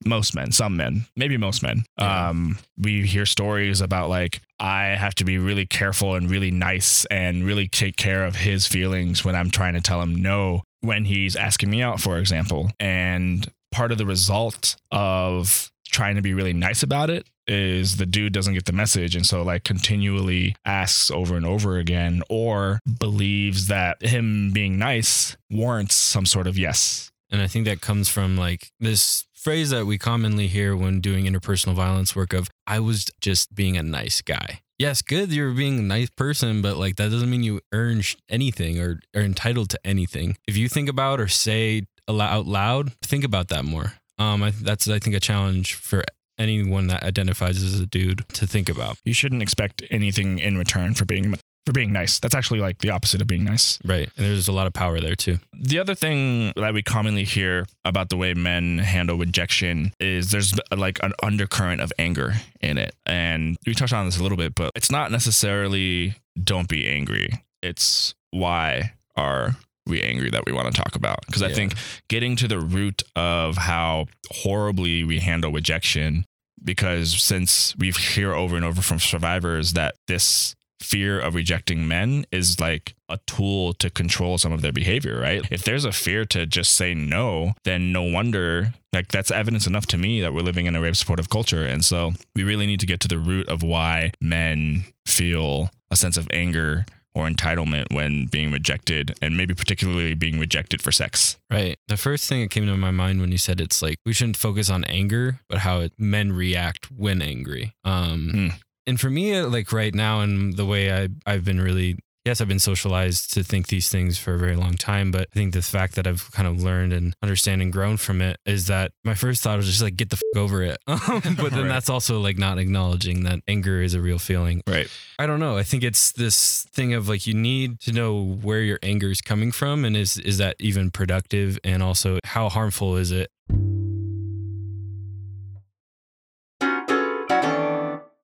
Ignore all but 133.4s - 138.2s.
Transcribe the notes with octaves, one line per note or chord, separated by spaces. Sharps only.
G2 E4
B3 C#4 D#4 F4 F#4
C#4 F4 F#4 G#4 A4 B4
F#3 C#4 E4 F#4 D5 F#5
D#3 E3 B3 C#4 D4 A4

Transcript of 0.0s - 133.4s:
Most men, some men, maybe most men. Yeah. Um, we hear stories about like I have to be really careful and really nice and really take care of his feelings when I'm trying to tell him no when he's asking me out, for example. And part of the result of trying to be really nice about it is the dude doesn't get the message and so like continually asks over and over again or believes that him being nice warrants some sort of yes And I think that comes from like this phrase that we commonly hear when doing interpersonal violence work of I was just being a nice guy. Yes, good you're being a nice person, but like that doesn't mean you earn anything or are entitled to anything. If you think about or say out loud, think about that more. Um, I, that's I think a challenge for anyone that identifies as a dude to think about. you shouldn't expect anything in return for being for being nice that's actually like the opposite of being nice Right, and there's a lot of power there too. The other thing that we commonly hear about the way men handle rejection is there's like an undercurrent of anger in it. And we touched on this a little bit, but it's not necessarily don't be angry. It's why are we angry that we want to talk about? Because I think getting to the root of how horribly we handle rejection, because since we hear over and over from survivors that this fear of rejecting men is like a tool to control some of their behavior, right? If there's a fear to just say no, then no wonder like that's evidence enough to me that we're living in a rape supportive culture. And so we really need to get to the root of why men feel a sense of anger or entitlement when being rejected and maybe particularly being rejected for sex. Right. The first thing that came to my mind when you said it's like we shouldn't focus on anger, but how it, men react when angry. Um, Hmm. and for me, uh, like right now, and the way I I've been really yes, I've been socialized to think these things for a very long time, but I think the fact that I've kind of learned and understand and grown from it is that my first thought was just like get the f- over it. But then Right. that's also like not acknowledging that anger is a real feeling. Right. I don't know. I think it's this thing of like you need to know where your anger is coming from and is is that even productive and also how harmful is it?